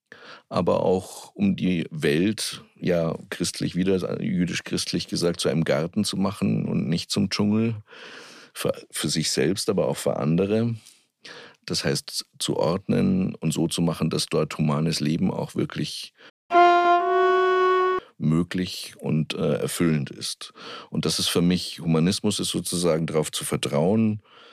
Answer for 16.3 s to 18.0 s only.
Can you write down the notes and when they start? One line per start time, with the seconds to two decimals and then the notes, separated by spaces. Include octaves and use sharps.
16.53 F4
17.04 F#4